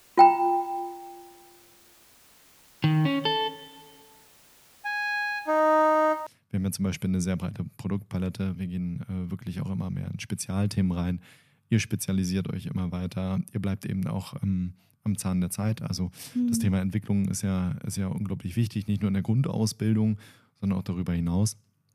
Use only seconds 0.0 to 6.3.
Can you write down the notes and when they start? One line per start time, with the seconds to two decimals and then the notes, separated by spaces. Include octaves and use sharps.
0.18 F4 G5 A#5
2.84 D#3
3.05 C#4
3.25 A4
4.85 G#5
5.47 D#4